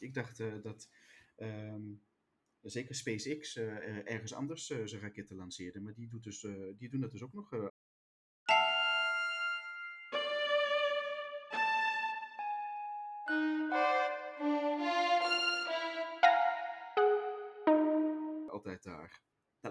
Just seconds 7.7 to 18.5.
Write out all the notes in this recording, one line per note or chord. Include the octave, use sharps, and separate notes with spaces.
E5 F#5 A5 F6 C7 F7
D5
A5
G#5
D#4 F#6
C5 D5 F#5
D4
F4
F6
E4
F5 F#5 G#5 A#5 A#6
G#4 F#5
D#4